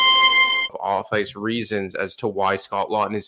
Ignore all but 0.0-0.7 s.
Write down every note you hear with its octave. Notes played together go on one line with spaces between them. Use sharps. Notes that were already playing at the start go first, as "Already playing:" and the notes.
Already playing: C6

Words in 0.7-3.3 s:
of off ice reasons as to why Scott Laughton is